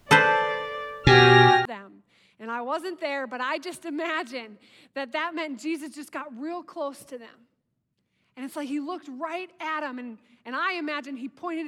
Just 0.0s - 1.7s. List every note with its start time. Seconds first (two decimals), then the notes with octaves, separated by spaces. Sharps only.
0.11 A4 B4 C5 D5
1.07 B2 F#4 G4 G#5 F6 A#6